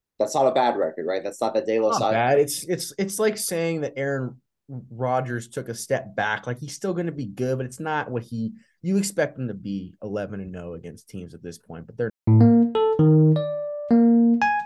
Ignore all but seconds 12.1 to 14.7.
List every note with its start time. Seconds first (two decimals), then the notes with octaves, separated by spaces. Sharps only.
12.27 A2
12.41 A#3
12.75 A4
12.99 D#3
13.36 D5
13.91 A#3
14.42 G#5